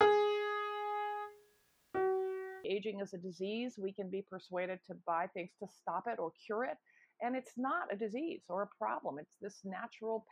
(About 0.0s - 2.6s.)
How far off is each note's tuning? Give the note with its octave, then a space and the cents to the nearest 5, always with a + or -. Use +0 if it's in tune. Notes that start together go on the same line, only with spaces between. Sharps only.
G#4 +0
F#4 +40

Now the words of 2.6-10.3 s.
aging is a disease, we can be persuaded to buy things to stop it or cure it. And it's not a disease or a problem. It's this natural,